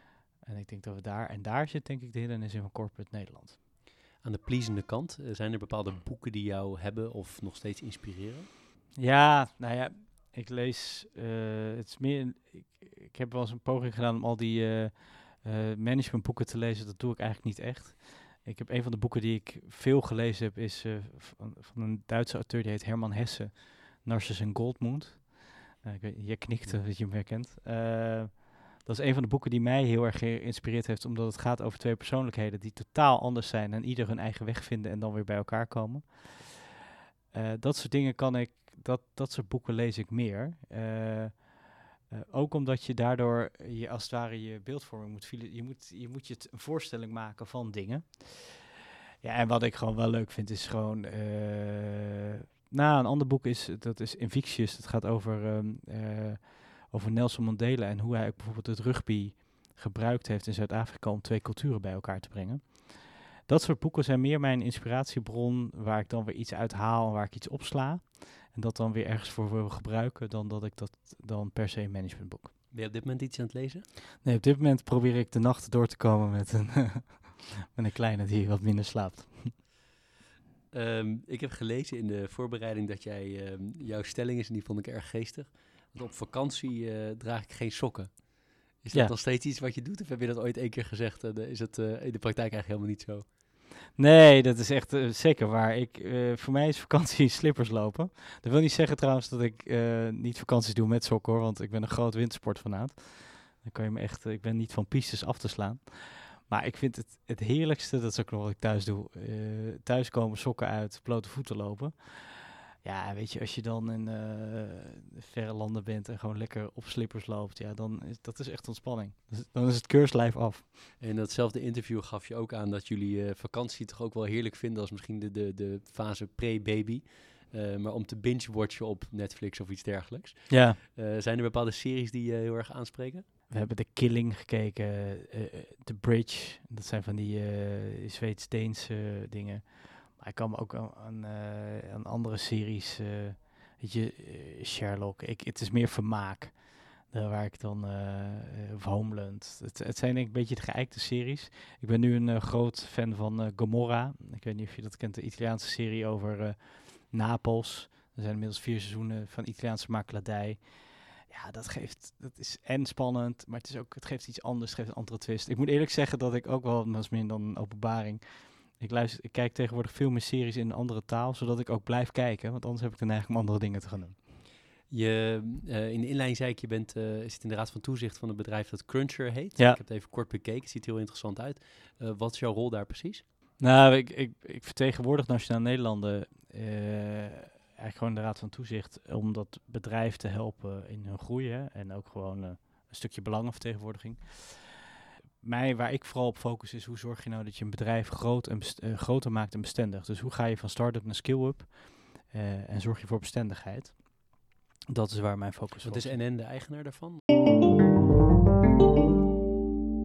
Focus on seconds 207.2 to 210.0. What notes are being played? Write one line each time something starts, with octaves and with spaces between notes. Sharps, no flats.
C3 D4
A2 D4
G2 F4
D3
D#3 G3
G2 C3
A1 D3
D#3
G2 F3
A1 G3
C3 A3
D3 G4
D#3 D4
G3